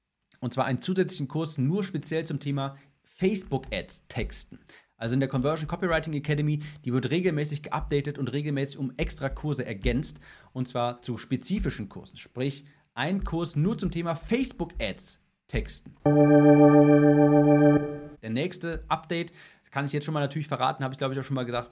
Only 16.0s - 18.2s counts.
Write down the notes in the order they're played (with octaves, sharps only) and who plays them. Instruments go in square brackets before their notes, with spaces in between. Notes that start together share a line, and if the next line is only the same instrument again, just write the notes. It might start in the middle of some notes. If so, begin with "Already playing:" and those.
[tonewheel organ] D3 D4 A4 D5 G5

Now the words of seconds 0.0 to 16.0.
Und zwar einen zusätzlichen Kurs nur speziell zum Thema Facebook-Ads texten. Also in der Conversion Copywriting Academy, die wird regelmäßig geupdatet und regelmäßig um extra Kurse ergänzt. Und zwar zu spezifischen Kursen. Sprich, ein Kurs nur zum Thema Facebook Ads texten.